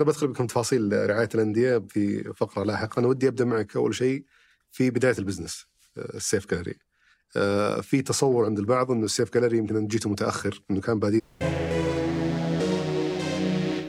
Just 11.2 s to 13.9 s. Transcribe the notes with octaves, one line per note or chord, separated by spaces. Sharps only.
E2 C#3 E3 C5
B4
F#2 D#3 F#3 A#4
C5